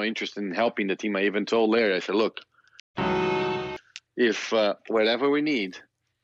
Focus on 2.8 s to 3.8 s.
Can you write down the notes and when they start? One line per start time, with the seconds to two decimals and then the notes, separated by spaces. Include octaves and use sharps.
2.98 C#2 G2 E3 F#3 D#4 F#4 A4 D#5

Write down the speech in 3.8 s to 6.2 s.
if uh, whatever we need